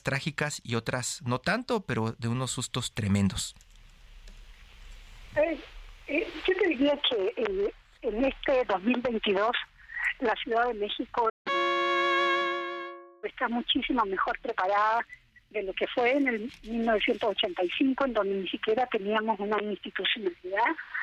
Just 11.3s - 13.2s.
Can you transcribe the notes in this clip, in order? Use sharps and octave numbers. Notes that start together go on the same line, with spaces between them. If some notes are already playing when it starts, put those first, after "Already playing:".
F4 C#5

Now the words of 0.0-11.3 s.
trágicas y otras no tanto, pero de unos sustos tremendos. Eh, eh, yo te diría que eh, en este 2022 la Ciudad de México